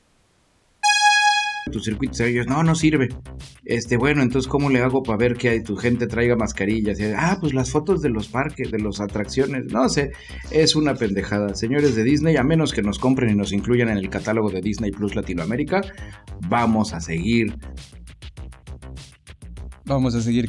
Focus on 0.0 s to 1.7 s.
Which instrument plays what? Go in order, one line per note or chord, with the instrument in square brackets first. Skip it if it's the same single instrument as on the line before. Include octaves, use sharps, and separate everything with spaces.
[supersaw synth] G#5